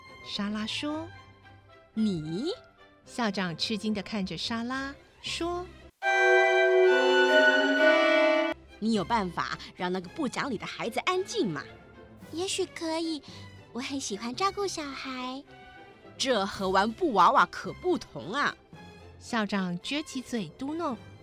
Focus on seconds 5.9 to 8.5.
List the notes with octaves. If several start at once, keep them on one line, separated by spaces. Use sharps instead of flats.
F#4 B4 E5 G5
C4 A5 F#6
C#4 G4 D#5 G#5
D4 E4 D#5 F#5 B5 C#6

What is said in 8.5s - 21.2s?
：“你有办法让那个不讲理的孩子安静吗？”“也许可以，我很喜欢照顾小孩。”“这和玩布娃娃可不同啊！”校长撅起嘴嘟囔，